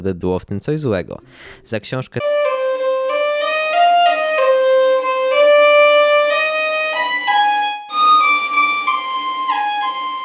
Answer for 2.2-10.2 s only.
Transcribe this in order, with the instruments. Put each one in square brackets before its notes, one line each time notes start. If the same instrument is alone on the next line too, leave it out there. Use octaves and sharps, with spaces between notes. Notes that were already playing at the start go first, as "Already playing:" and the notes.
Already playing: [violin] D5
C5
C5
D5
D#5
F5
D#5
C5
C5
D5
D#5
B5
G#5
D#6
D6
D6
C6
G#5
C6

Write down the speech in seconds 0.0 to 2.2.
by było w tym coś złego. Za książkę